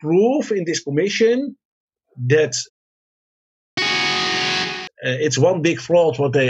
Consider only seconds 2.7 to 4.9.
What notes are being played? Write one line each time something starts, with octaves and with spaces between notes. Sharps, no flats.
F#4 G#4